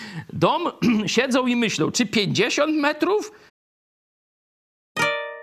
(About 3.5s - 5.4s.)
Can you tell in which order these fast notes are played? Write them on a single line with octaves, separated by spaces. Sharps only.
D#5 A#4 D5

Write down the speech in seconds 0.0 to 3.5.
Dom siedzą i myślą, czy 50 metrów,